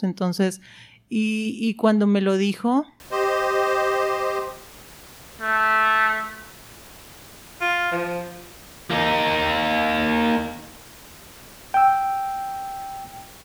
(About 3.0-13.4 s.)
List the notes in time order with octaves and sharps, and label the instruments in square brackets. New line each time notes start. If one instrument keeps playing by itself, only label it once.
[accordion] G4 C5 D#5
[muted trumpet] A3
[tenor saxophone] F4
F3
[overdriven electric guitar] A#3 D#4
[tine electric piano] G5 E6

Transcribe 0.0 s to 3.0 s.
Entonces, y, cuando me lo dijo,